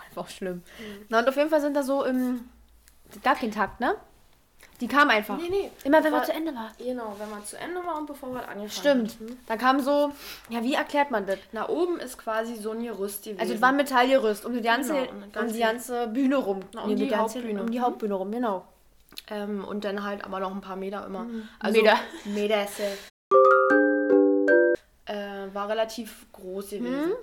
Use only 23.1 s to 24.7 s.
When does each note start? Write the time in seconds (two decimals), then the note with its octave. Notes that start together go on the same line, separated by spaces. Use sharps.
23.31 G4 C5 D6
23.45 D#6
23.51 F6
23.70 D4 G#4 C5 G6
24.10 D4 G4 B4
24.48 F4 B4 D5 G6